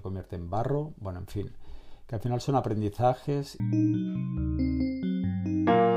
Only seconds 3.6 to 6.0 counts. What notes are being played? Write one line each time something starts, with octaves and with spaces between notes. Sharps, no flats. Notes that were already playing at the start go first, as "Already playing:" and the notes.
Already playing: A#2 G3 D4
D#4
F#3
C3
D2
C4
C4
F#3
G2
D#4
A#2 F#3 A#3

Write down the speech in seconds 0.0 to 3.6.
convierte en barro, bueno, en fin, que al final son aprendizajes